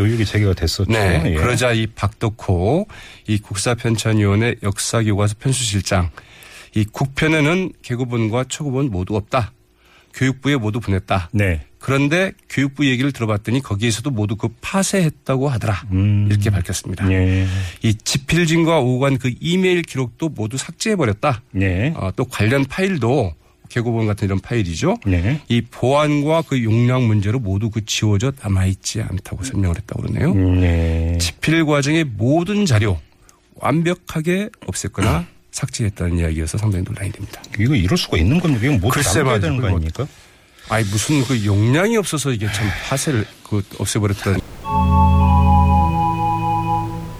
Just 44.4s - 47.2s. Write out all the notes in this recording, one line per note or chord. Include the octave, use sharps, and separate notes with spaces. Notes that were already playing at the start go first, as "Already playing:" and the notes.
E2 C#3 F#3 A5 C#6
G#5 B5
A2 E3